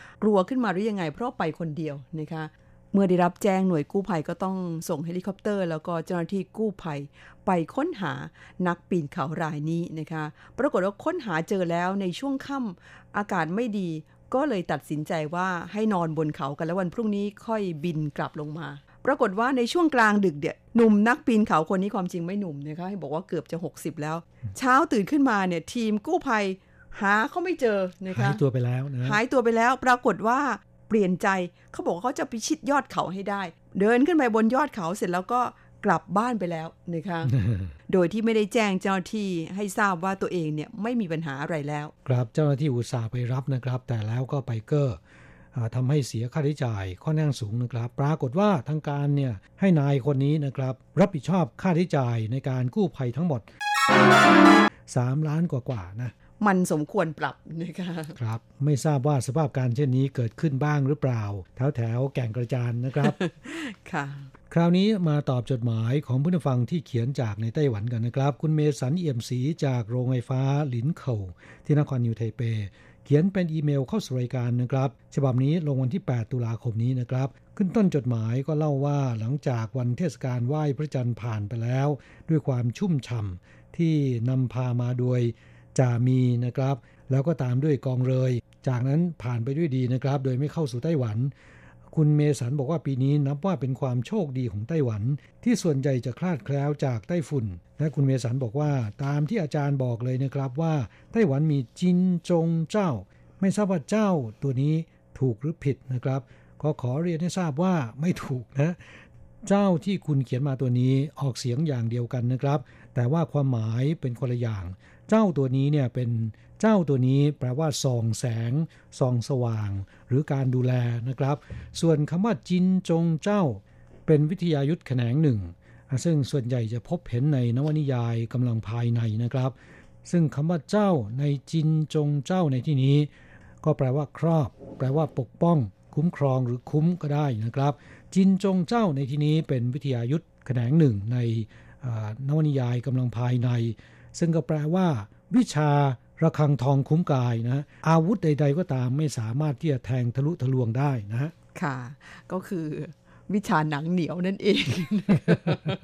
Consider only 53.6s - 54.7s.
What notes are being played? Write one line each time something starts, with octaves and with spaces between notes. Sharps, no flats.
G#5
C#6 E6 A#6
C3 G#3 C4 D#4 F4 F#4
E5 F5 F#6 A6 D7
G3 A#3 D4 E4 F4
G#3 A4 G#5 B5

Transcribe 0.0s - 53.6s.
กลัวขึ้นมาหรือยังไง เพราะไปคนเดียวนะคะเมื่อได้รับแจ้งหน่วยกู้ภัยก็ต้องส่งเฮลิคอปเตอร์ แล้วก็เจ้าหน้าที่กู้ภัยไปค้นหานักปีนเขารายนี้นะคะปรากฏว่าค้นหาเจอแล้วในช่วงค่ำอากาศไม่ดีก็เลยตัดสินใจว่าให้นอนบนเขากันแล้ววันพรุ่งนี้ค่อยบินกลับลงมา ปรากฏว่าในช่วงกลางดึกเดี่ยหนุ่มนักปีนเขาคนนี้ความจริงไม่หนุ่มนะคะให้บอกว่าเกือบจะ 60 แล้ว เช้าตื่นขึ้นมาเนี่ยทีมกู้ภัยหาเขาไม่เจอนะคะหายตัวไปแล้วนะหายตัวไปแล้วปรากฏว่าเปลี่ยนใจเขาบอกเขาจะไปชิดยอดเขาให้ได้เดินขึ้นไปบนยอดเขาเสร็จแล้วก็กลับบ้านไปแล้วนะคะโดยที่ไม่ได้แจ้งเจ้าหน้าที่ให้ทราบว่าตัวเองเนี่ยไม่มีปัญหาอะไรแล้ว ครับเจ้าหน้าที่อุตส่าห์ไปรับนะครับ แต่แล้วก็ไปเกอร์ทำให้เสียค่าใช้จ่ายค่อนข้างสูงนะครับ ปรากฏว่าทางการเนี่ยให้นายคนนี้นะครับรับผิดชอบค่าใช้จ่ายในการกู้ภัยทั้งหมด